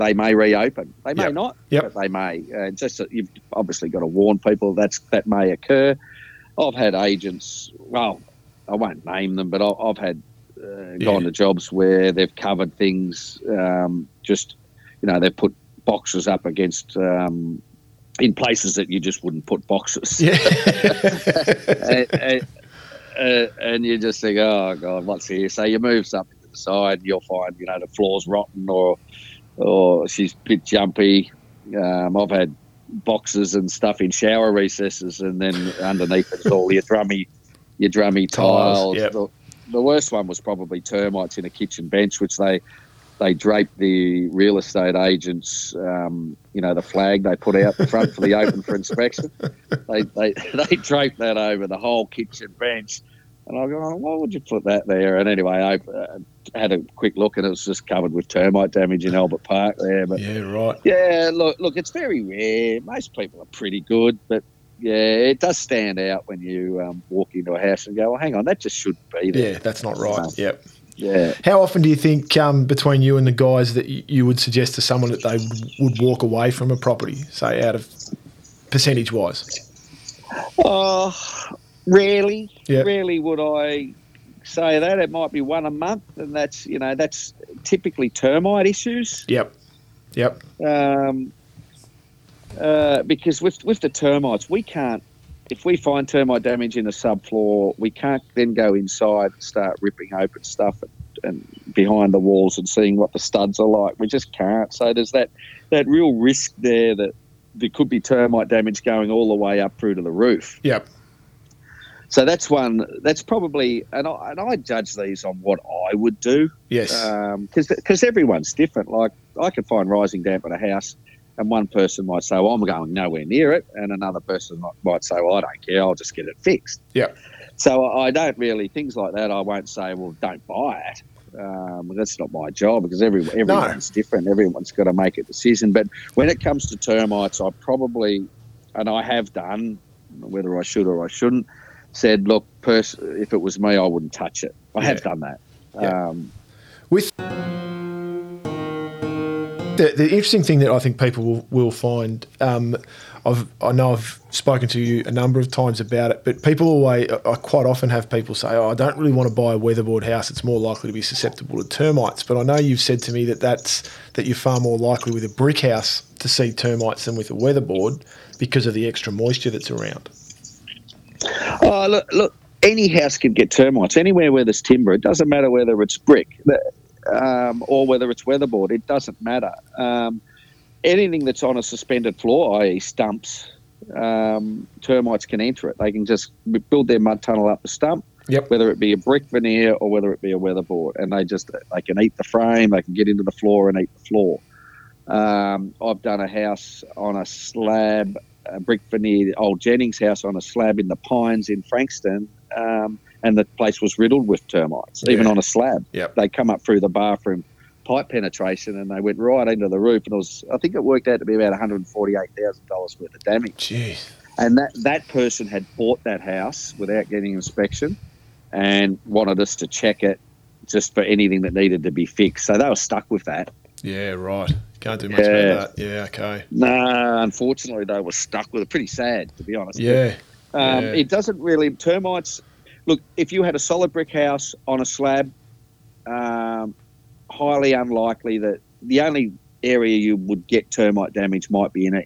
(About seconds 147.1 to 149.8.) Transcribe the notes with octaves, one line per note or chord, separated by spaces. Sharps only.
F#3
F3
D#3
D#3
F3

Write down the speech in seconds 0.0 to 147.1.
they may reopen. They may Yep. not, Yep. but they may. Uh, just that you've obviously got to warn people that's that may occur. I've had agents. Well, I won't name them, but I- I've had uh, gone to jobs where they've covered things. Um, just you know, they've put boxes up against um, in places that you just wouldn't put boxes. Yeah. and, and, uh, and you just think, oh god, what's here? So you move something to the side, you'll find you know the floor's rotten or or she's a bit jumpy. Um, I've had boxes and stuff in shower recesses, and then underneath it's all your drummy, your drummy Tiles, tiles. yep. The, the worst one was probably termites in a kitchen bench, which they they draped the real estate agents, um, you know, the flag they put out the front for the open for inspection. They, they they draped that over the whole kitchen bench, and I go, oh, why would you put that there? And anyway, I uh, had a quick look, and it was just covered with termite damage in Albert Park there. But yeah, right. yeah, look, look, it's very rare. Most people are pretty good, but yeah, it does stand out when you um, walk into a house and go, "Well, hang on, that just shouldn't be there." Yeah, that's not right. Yep. Yeah. How often do you think um, between you and the guys that you would suggest to someone that they would- would walk away from a property, say out of percentage wise? Oh, rarely, Yeah. rarely would I say that. It might be one a month, and that's you know that's typically termite issues. Yep. Yep. Um, uh, because with with the termites, we can't. If we find termite damage in the subfloor, we can't then go inside and start ripping open stuff and, and behind the walls and seeing what the studs are like. We just can't. So there's that that real risk there that there could be termite damage going all the way up through to the roof. Yep. So that's one. That's probably, and I, and I judge these on what I would do. Yes. Um, because because everyone's different. Like I could find rising damp in a house, and one person might say, "Well, I'm going nowhere near it," and another person might, might say, "Well, I don't care. I'll just get it fixed." Yeah. So I don't really things like that. I won't say, "Well, don't buy it." Um, that's not my job because every, everyone's different. Everyone's got to make a decision. But when it comes to termites, I probably, and I have done, whether I should or I shouldn't, said, look, pers- if it was me, I wouldn't touch it. I have done that. Yeah. Um, With